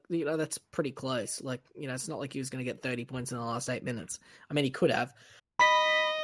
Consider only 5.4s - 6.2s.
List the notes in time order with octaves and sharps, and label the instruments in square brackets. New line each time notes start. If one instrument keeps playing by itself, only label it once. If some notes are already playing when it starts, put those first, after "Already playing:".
[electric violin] D#5 [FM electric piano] B5 B6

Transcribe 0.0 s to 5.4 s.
you know, that's pretty close. Like, you know, it's not like he was going to get 30 points in the last eight minutes. I mean, he could have,